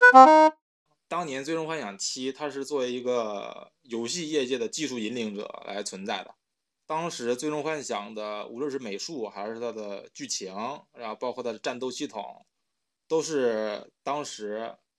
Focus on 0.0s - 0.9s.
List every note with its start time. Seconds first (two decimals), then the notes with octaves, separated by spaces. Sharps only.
0.02 B4
0.14 C4
0.26 D#4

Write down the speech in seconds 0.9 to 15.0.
当年《最终幻想七》它是作为一个游戏业界的技术引领者来存在的。当时《最终幻想》的无论是美术还是它的剧情，然后包括它的战斗系统，都是当时